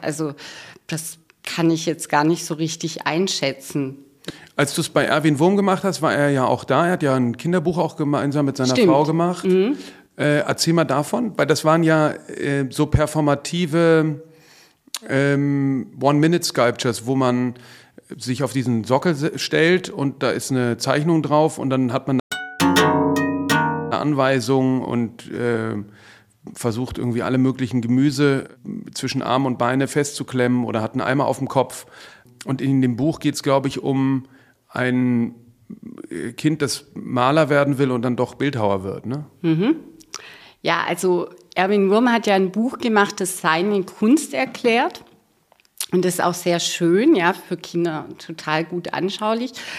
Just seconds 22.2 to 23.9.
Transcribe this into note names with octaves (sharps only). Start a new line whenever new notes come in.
F#5
F#2 F3
D3 D#3 B3 C#4 D#4
D#5
D#3 A#3 D4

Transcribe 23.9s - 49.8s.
eine Anweisung und äh, versucht irgendwie alle möglichen Gemüse zwischen Arm und Beine festzuklemmen oder hat einen Eimer auf dem Kopf. Und in dem Buch geht es, glaube ich, um ein Kind, das Maler werden will und dann doch Bildhauer wird, ne? Mhm. Ja, also Erwin Wurm hat ja ein Buch gemacht, das seine Kunst erklärt. Und das ist auch sehr schön, ja, für Kinder total gut anschaulich.